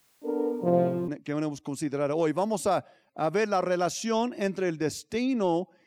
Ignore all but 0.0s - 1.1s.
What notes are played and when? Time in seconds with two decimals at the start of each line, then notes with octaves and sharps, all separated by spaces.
0.24 B3 D4 A4 A#4
0.62 A2 C3 F3